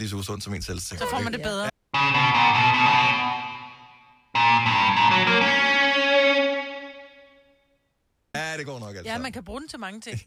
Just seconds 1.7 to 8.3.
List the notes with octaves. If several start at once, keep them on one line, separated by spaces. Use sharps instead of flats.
C#3
B2
A#2
B2
B2
C#3
B2
A#2
G2
A#2
F#3
A#3
C#4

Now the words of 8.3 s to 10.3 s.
Ja, det går nok altså. Ja, man kan bruge den til mange ting.